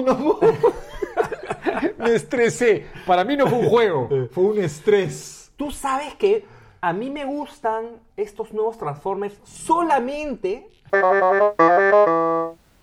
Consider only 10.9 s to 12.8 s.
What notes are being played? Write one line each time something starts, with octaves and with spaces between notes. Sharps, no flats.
G3
F#3
G3
F#3
G3
G#3
E3
F3
G3
G#3
E3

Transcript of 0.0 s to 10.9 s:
No pudo. Me estresé. Para mí no fue un juego, fue un estrés. Tú sabes que a mí me gustan estos nuevos Transformers solamente,